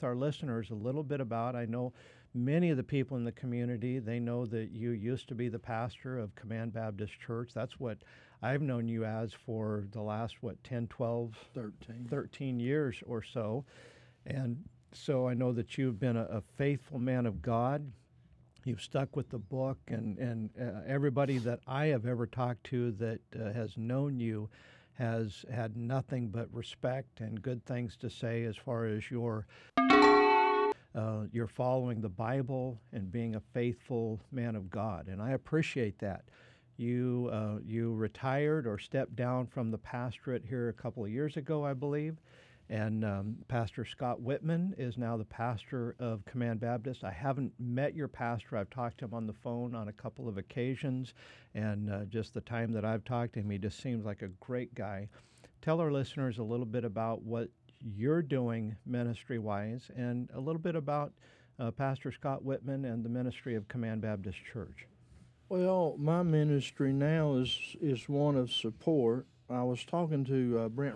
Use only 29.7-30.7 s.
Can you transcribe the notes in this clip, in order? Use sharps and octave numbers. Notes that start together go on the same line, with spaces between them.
C4
D4 F#4 G#4
G#4 A5